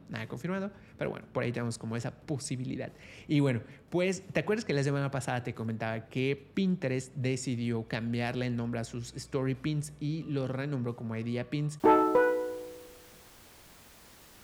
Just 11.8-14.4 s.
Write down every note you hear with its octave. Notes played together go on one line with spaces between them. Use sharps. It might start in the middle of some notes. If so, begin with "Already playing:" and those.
D#4 F#4 A4
B4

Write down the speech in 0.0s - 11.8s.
Nada confirmado, pero bueno, por ahí tenemos como esa posibilidad. Y bueno, pues, ¿te acuerdas que la semana pasada te comentaba que Pinterest decidió cambiarle el nombre a sus Story Pins y lo renombró como Idea Pins?